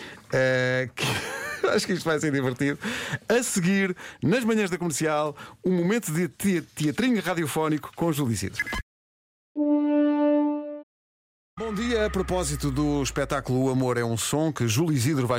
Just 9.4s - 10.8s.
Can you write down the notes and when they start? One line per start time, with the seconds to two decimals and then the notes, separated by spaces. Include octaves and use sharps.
9.58 D4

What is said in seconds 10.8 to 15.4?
Bom dia, a propósito do espetáculo O Amor é um Som, que Júlio Isidro vai